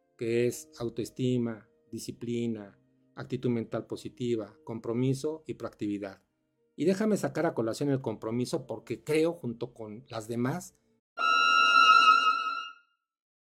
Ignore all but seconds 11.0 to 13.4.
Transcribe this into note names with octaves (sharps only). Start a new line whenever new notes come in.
E6 F6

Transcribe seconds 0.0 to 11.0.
que es autoestima, disciplina, actitud mental positiva, compromiso y proactividad. Y déjame sacar a colación el compromiso porque creo, junto con las demás,